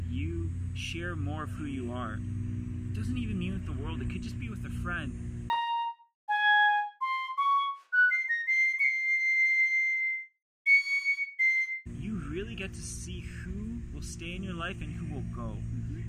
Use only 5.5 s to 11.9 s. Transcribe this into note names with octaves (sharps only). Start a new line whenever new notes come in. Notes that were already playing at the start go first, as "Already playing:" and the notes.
Already playing: A#5
G#5
C6
C#6
F#6
C7
A#6
C7
C#7
C7
C#7
C7